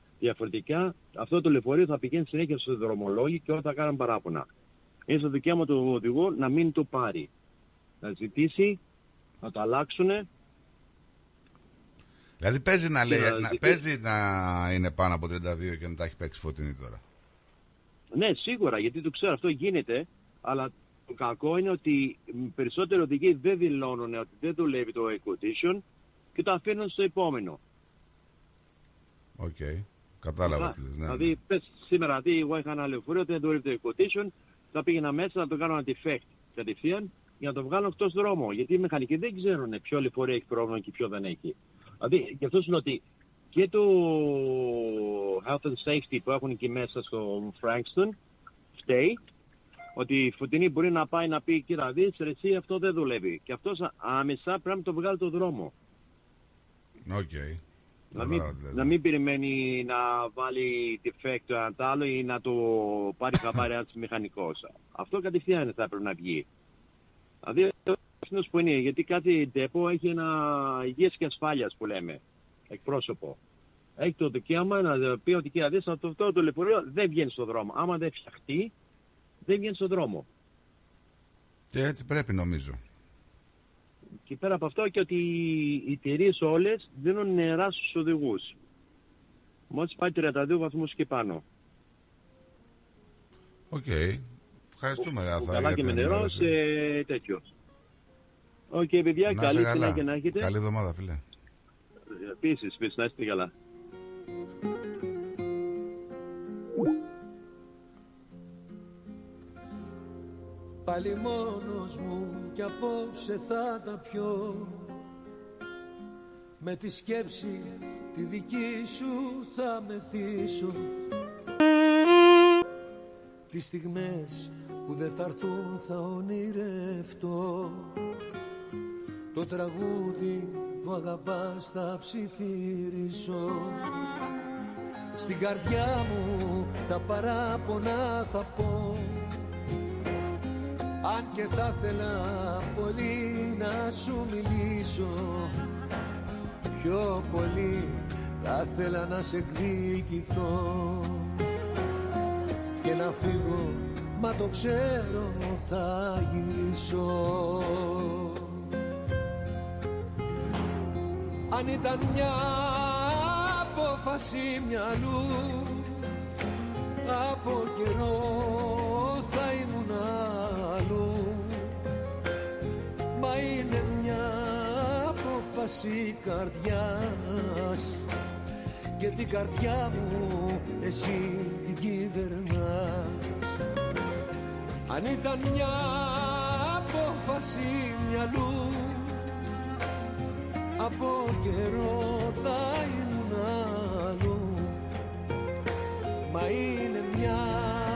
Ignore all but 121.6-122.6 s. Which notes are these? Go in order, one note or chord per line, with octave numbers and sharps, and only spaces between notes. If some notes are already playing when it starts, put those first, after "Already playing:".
Already playing: D#4
F4